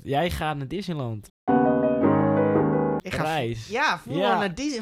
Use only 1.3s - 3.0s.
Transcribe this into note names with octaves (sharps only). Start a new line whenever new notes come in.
D#2 C#3 B3 F#5
D#5
D#5
G#2 D#3 G#3 C#4 C#5
C#5
B4
D#2 D#3 G#3 C#4 G#4
B4